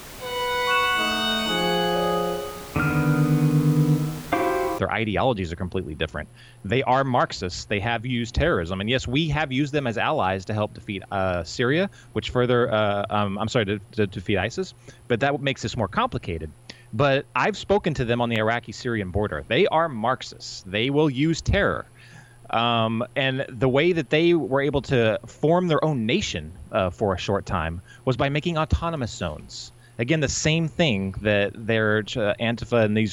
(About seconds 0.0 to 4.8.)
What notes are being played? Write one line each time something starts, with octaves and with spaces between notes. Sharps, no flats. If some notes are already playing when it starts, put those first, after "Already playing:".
B4 F#5
C#6 F#6 E7
A3 D#4
F3 G#4
C#5 D5 D#6
D3 D#3 B3 F6
E4 F#4 G4 C5 F5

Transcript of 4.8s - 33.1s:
Their ideologies are completely different. They are Marxists. They have used terrorism, and yes, we have used them as allies to help defeat uh, Syria, which further, uh, um, I'm sorry, to, to defeat ISIS. But that makes this more complicated. But I've spoken to them on the Iraqi Syrian border. They are Marxists. They will use terror. Um, and the way that they were able to form their own nation uh, for a short time was by making autonomous zones. Again, the same thing that their uh, Antifa and these